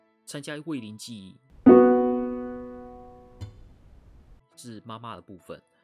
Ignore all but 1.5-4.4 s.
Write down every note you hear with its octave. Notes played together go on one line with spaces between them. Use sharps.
B3 F#4